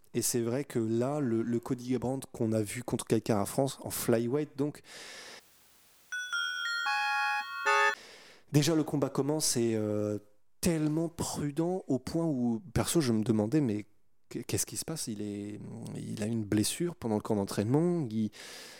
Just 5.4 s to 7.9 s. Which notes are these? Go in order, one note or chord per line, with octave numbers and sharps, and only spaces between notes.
F#6
F6
A#6
G#5 C#6
G#4 C#5 A5 F#6 A6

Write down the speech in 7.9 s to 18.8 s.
déjà le combat commence et euh, tellement prudent au point où perso je me demandais mais qu'est-ce qui se passe? Il a une blessure pendant le camp d'entraînement.